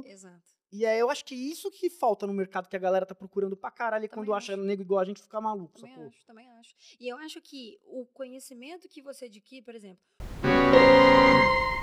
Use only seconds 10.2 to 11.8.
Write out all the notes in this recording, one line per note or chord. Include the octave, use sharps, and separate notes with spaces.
C#3 G3 B3 F#4 C#5
C5 A#5 C6 C7